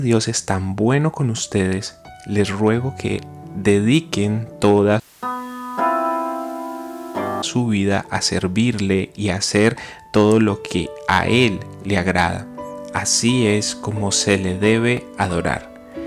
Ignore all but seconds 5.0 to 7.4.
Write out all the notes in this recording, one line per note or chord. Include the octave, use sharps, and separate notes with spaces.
B3
C4 E4 F4 B4
G2 B2 C6 D6